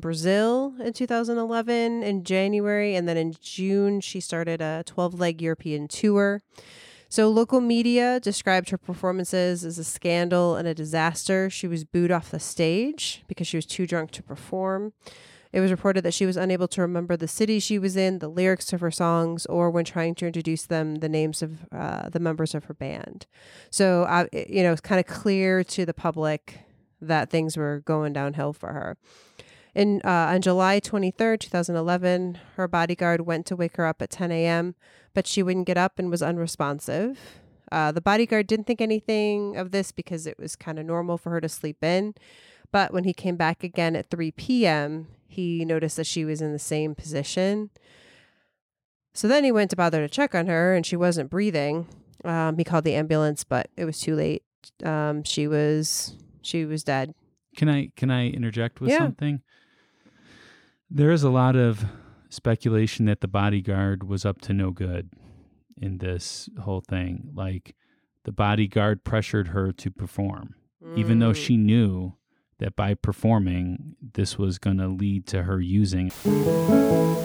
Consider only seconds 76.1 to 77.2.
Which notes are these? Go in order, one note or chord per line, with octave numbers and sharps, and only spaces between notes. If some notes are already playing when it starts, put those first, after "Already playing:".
D3 G#3
E3
A3 C#4
E3